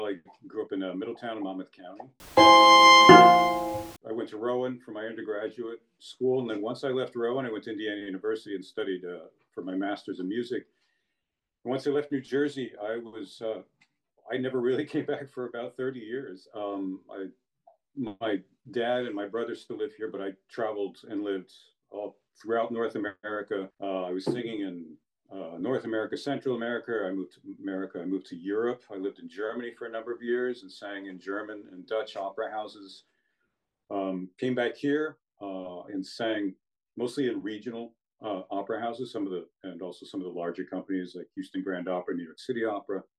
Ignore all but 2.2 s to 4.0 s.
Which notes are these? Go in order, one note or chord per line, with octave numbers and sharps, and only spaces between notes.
E4 C5 G#5 C6
F4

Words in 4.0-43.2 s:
I went to Rowan for my undergraduate school, and then once I left Rowan, I went to Indiana University and studied uh, for my master's in music. Once I left New Jersey, I was uh, I never really came back for about 30 years. Um, I, my dad and my brother still live here, but I traveled and lived all throughout North America. Uh, I was singing in uh, North America, Central America. I moved to America. I moved to Europe. I lived in Germany for a number of years and sang in German and Dutch opera houses. Um, came back here uh, and sang mostly in regional uh, opera houses, some of the and also some of the larger companies like Houston Grand Opera, New York City Opera.